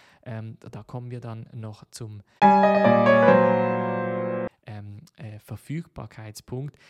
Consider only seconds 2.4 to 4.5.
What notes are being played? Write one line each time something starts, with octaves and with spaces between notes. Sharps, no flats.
G3 G#5
D#5
D#5
A#2 D5
C#5
B4
F#3 C5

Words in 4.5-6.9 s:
ähm, äh, Verfügbarkeitspunkt.